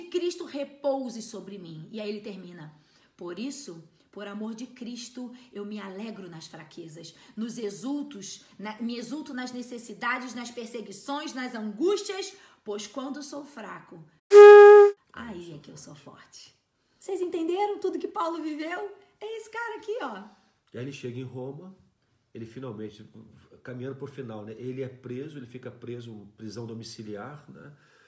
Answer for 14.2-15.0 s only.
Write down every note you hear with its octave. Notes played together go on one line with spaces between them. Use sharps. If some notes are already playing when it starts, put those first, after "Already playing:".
G#4